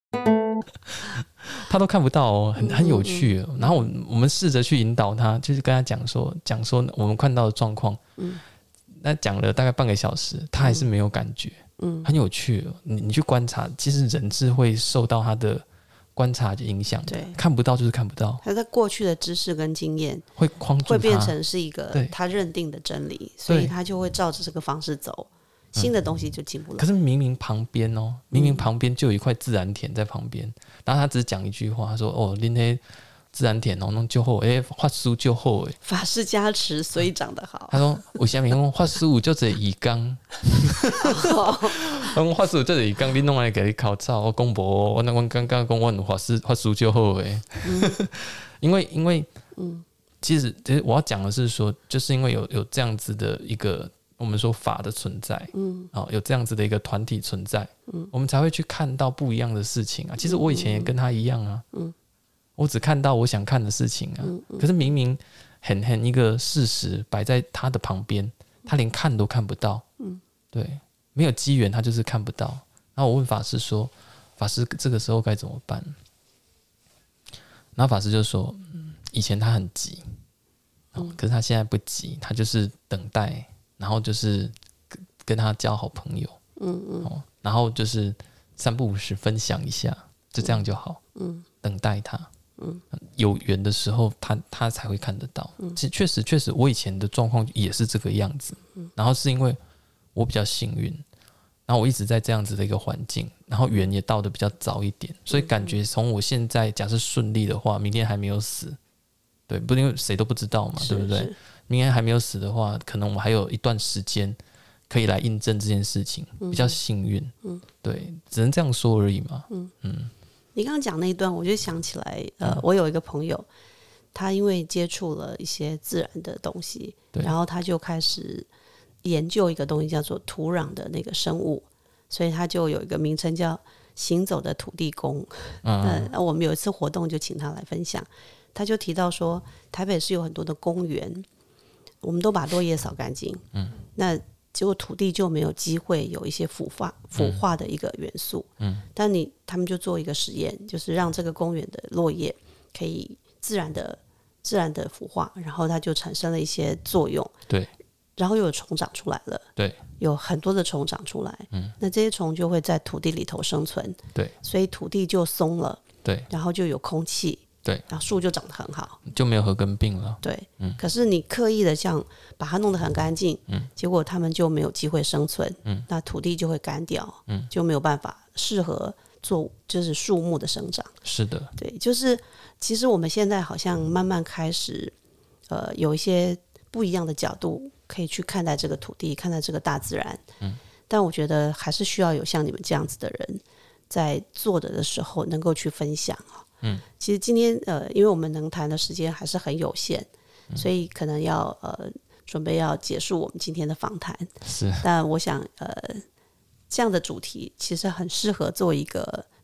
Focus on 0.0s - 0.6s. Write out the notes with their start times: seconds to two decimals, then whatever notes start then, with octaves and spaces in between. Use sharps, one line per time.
0.13 B3
0.26 A3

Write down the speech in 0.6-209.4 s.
他都看不到哦，很很有趣哦。然后我我们试着去引导他，就是跟他讲说讲说我们看到的状况，嗯，那讲了大概半个小时，他还是没有感觉，嗯，很有趣哦。你你去观察，其实人是会受到他的观察的影响的对，看不到就是看不到，他在过去的知识跟经验会框住会变成是一个他认定的真理，所以他就会照着这个方式走，新的东西就进不来。可是明明旁边哦，明明旁边就有一块自然田在旁边，然后他只讲一句话，他说：“哦，恁那自然田哦，弄就好，诶，发书就好诶。法师加持，所以长得好。他说：“我下面讲发书就这一缸，我发书就这鱼缸，你弄来给你考照，我公博，我那我刚刚讲我法师发书就好诶。因为因为嗯，其实其实我要讲的是说，就是因为有有这样子的一个我们说法的存在，嗯，哦，有这样子的一个团体存在，嗯，我们才会去看到不一样的事情啊。其实我以前也跟他一样啊，嗯，我只看到我想看的事情啊，可是明明很很一个事实摆在他的旁边，他连看都看不到，嗯，对，没有机缘，他就是看不到。然后我问法师说：“法师这个时候该怎么办？”然后法师就说：“嗯，以前他很急，哦，可是他现在不急，他就是等待，然后就是跟跟他交好朋友，嗯嗯，哦，然后就是三不五时分享一下，就这样就好，嗯，等待他，嗯，有缘的时候他他才会看得到。其实确实确实，我以前的状况也是这个样子，然后是因为我比较幸运，然后我一直在这样子的一个环境，然后缘也到的比较早一点，所以感觉从我现在假设顺利的话，明天还没有死，对，不因为谁都不知道嘛，对不对？是明天还没有死的话，可能我们还有一段时间可以来印证这件事情，比较幸运，嗯，对，只能这样说而已嘛，嗯。嗯。你刚刚讲那一段，我就想起来，嗯。呃，我有一个朋友，他因为接触了一些自然的东西，然后他就开始研究一个东西叫做土壤的那个生物，所以他就有一个名称叫“行走的土地公”。嗯，那我们有一次活动就请他来分享，他就提到说，台北市有很多的公园，我们都把落叶扫干净，嗯，那结果土地就没有机会有一些腐化腐化的一个元素，嗯，但你他们就做一个实验，就是让这个公园的落叶可以自然的自然的腐化，然后它就产生了一些作用，对。然后又有虫长出来了，对。有很多的虫长出来，嗯，那这些虫就会在土地里头生存，对。所以土地就松了，对，然后就有空气，对，然后树就长得很好，就没有合根病了，对，嗯。可是你刻意的像把它弄得很干净，嗯，结果它们就没有机会生存，嗯，那土地就会干掉，嗯，就没有办法适合做就是树木的生长，是的，对，就是其实我们现在好像慢慢开始，呃，有一些不一样的角度可以去看待这个土地，看待这个大自然，嗯，但我觉得还是需要有像你们这样子的人在做的的时候能够去分享啊，嗯，其实今天呃，因为我们能谈的时间还是很有限，所以可能要呃准备要结束我们今天的访谈，是。但我想，呃，这样的主题其实很适合做一个